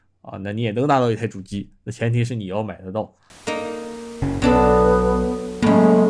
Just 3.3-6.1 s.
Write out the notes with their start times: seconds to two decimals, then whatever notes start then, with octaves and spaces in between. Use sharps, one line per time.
3.47 A#3 D#4
4.22 F#1 C#3
4.42 B1 B2 F#3 B3 D4 A4
5.62 A2 C#3 F#3 G#3 A#3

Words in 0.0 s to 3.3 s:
啊，那你也能拿到一台主机。那前提是你要买得到。